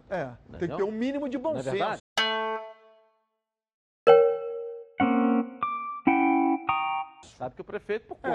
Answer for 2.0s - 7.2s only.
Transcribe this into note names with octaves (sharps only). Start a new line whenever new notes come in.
A3
A#4 C#5 G5
A#3 C4 C#4 F#5
D6
C#4 E4 F#5 G5
G5 A#5 C#6 D#6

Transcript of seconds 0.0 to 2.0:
É. Tem que Entendeu? ter um mínimo de bom Não é verdade?